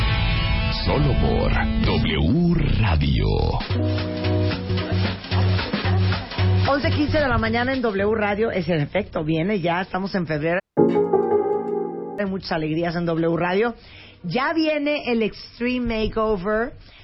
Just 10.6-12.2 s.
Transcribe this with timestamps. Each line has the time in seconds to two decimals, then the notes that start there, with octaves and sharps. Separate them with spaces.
10.77 F3 A#3 C#4 G#4
10.95 G#4
11.13 G4
11.31 G#4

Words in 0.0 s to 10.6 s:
Solo por W Radio. 11.15 de la mañana en W Radio, es en efecto, viene ya, estamos en febrero,